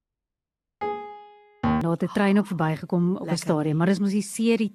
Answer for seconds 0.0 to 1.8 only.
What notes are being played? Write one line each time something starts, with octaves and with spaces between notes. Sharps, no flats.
G#4
D#2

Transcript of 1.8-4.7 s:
daar het 'n trein ook verbygekom op 'n stadium, maar dis mos die serie